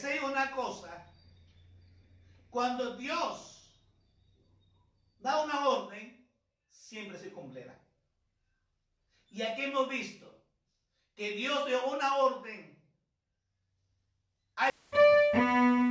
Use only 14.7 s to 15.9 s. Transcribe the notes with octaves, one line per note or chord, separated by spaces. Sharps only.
D5
B3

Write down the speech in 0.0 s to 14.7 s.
sé es una cosa. Cuando Dios da una orden, siempre se cumplirá. Y aquí hemos visto que Dios dio una orden a